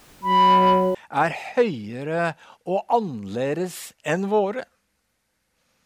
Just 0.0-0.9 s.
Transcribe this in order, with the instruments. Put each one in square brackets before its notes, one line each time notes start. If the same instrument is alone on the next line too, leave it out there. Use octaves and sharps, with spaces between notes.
[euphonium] F#3 [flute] B5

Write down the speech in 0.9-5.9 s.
er høyere og annerledes enn våre.